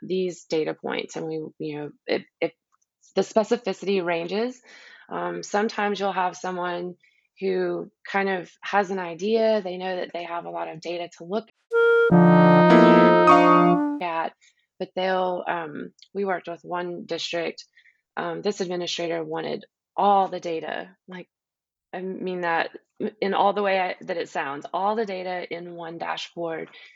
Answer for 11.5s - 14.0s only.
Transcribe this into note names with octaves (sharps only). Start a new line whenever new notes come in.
A#4
D3 F3 D#4
A#3 B3 E4 A4
D4 F5 C#6 D#6